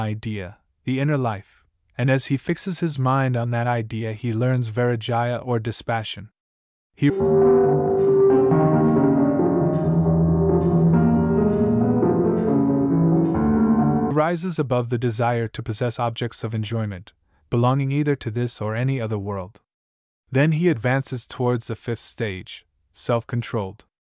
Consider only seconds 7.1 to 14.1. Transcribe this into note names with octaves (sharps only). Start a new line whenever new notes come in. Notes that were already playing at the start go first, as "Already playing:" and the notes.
Already playing: G3
D#2
B3
D3
G3
C3
C4
D#3
A#3
C#3
D4
F3
D#3
E2
E2
C3
F3
E2
A#3
C3
G#3
A#2
B3
F3
A3
C#3
C#3
E3
F#3
D2
A#3
D3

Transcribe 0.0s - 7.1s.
idea, the inner life, and as he fixes his mind on that idea, he learns Vairagya or dispassion. He